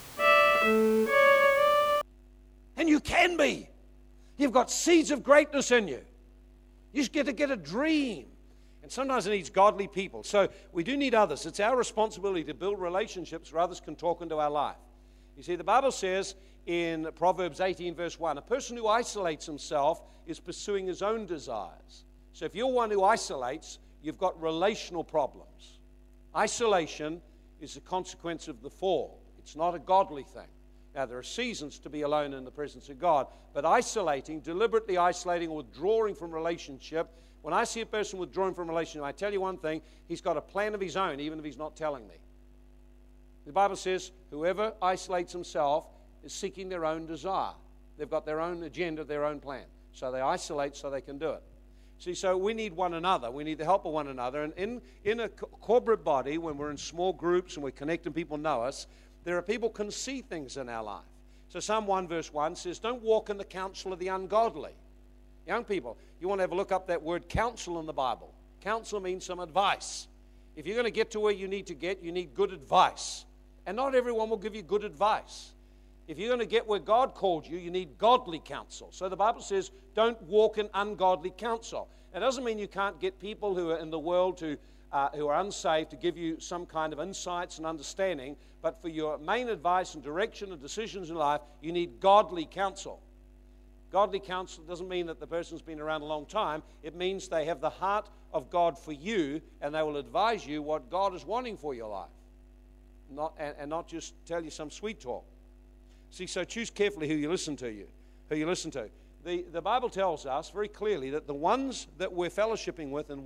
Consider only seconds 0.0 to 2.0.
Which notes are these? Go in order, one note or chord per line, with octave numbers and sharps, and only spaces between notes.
D5 E5
A3
C#5 D5
D5